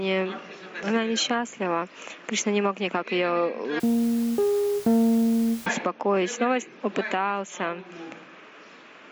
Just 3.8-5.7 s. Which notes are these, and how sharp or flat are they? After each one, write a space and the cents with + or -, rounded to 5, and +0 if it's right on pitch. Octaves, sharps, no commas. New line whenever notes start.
A#3 +0
G#4 -30
A#3 -35